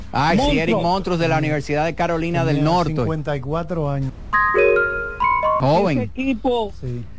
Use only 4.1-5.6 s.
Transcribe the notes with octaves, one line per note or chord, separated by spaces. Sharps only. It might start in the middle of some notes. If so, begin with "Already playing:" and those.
C6 D#6 G#6 A#6
F#4 G#4 A#4 C#5 D#7
F6
B5 C6 C#7
D#5 C6 C#6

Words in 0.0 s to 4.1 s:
Ay, sí, Monstruo. Eric Montrose de la Universidad de Carolina del Norte. 54 años.